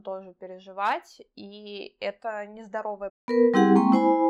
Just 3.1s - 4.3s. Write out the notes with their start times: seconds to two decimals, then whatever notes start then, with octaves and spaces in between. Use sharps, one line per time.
3.28 B3 A#4 B4
3.54 G3 C4 E4 G4 G#4 F#5
3.75 G#3 A#3 C4 G5 C#6
3.92 E4 C5 G#5 B5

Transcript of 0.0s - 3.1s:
тоже переживать, и это нездоровая